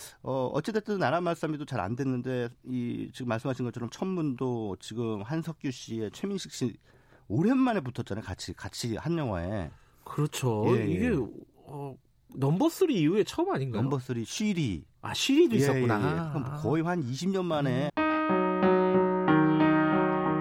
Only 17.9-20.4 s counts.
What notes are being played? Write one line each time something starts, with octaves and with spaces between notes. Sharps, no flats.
D#4
F#3
F#3
F#3
D#3
D#4
F#3
D#3